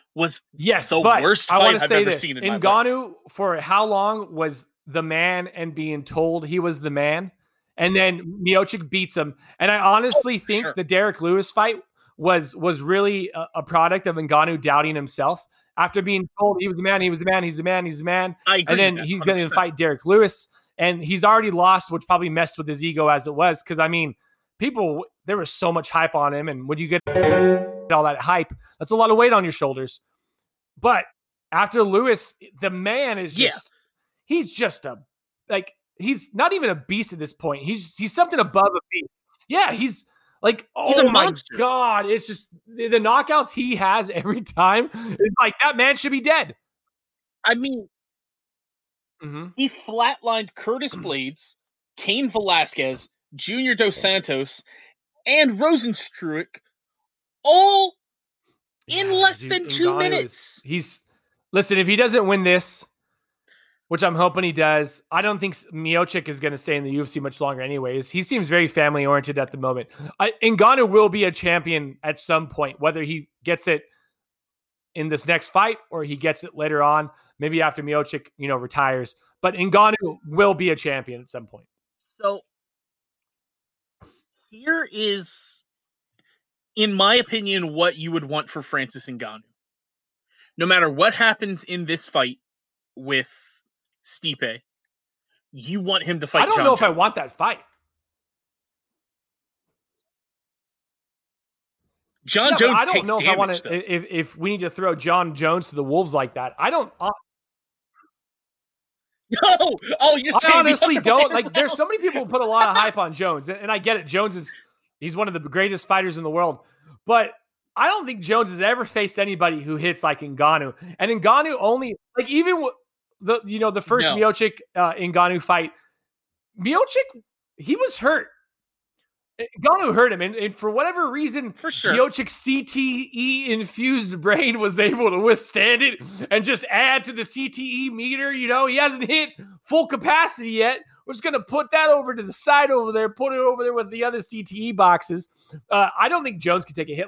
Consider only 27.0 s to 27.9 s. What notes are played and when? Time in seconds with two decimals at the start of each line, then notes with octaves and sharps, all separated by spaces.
27.07 D3
27.15 F#3
27.23 D#3
27.31 F#3